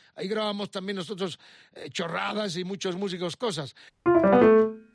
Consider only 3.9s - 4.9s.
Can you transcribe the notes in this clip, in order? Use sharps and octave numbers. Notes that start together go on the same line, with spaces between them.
F4
E4
G3
B3
A3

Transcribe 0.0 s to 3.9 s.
Ahí grabamos también nosotros eh, chorradas y muchos músicos cosas.